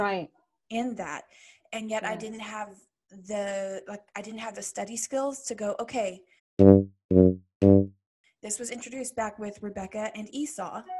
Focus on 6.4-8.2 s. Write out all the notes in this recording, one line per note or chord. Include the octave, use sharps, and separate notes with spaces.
G2
F#2
G2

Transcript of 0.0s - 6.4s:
right. in that. And yet yes. I didn't have the like I didn't have the study skills to go, okay,